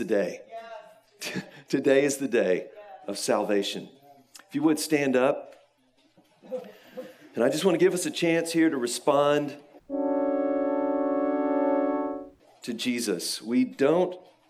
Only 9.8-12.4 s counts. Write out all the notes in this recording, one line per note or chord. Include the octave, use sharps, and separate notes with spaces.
C#4 D4 F#4 A4 C#5